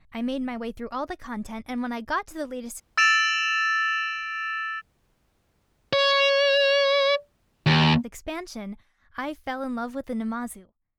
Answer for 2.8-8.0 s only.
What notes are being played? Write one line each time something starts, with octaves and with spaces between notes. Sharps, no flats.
E6 A6 D7 E7 F7
C#5
D#2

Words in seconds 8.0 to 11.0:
expansion, I fell in love with the Namazu.